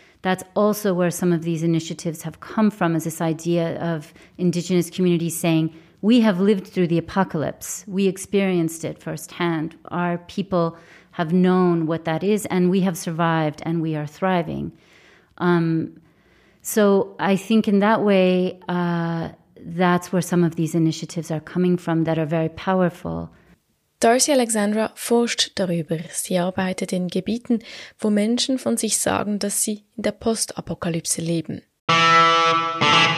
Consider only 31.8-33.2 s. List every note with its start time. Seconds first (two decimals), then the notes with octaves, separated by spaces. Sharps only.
31.89 E3
32.82 D3
32.93 E3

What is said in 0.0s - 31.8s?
that's also where some of these initiatives have come from, is this idea of Indigenous communities saying, we have lived through the apocalypse. We experienced it firsthand. Our people have known what that is, and we have survived and we are thriving. Um, so I think in that way, uh, that's where some of these initiatives are coming from that are very powerful. Darcy Alexandra forscht darüber. Sie arbeitet in Gebieten, wo Menschen von sich sagen, dass sie in der Postapokalypse leben.